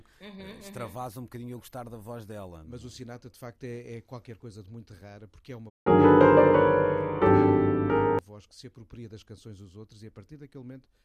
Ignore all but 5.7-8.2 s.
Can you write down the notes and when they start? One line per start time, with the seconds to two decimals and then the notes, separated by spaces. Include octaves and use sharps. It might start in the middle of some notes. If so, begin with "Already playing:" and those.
5.86 G1 G2 D#3 F#3 G#4 A#4
6.03 A4 B4
6.21 A#4 C5
6.37 C5 D5
6.54 B4 C#5
7.22 G#1 G2 D#3 F#3 G4 A4
7.90 G#4 A#4